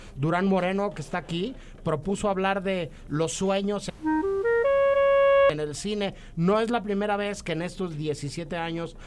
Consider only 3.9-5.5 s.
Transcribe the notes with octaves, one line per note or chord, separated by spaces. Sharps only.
D#4
G4
A#4
C#5
C#5